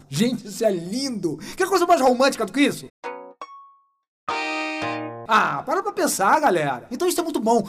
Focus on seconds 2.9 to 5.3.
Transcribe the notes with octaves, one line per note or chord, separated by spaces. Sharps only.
F#3 B3 C#4
C#6
F#3 D#4 F4 G4 A#4 D#5 D#6
A#2 F4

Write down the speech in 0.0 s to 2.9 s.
Gente, isso é lindo. Que coisa mais romântica do que isso?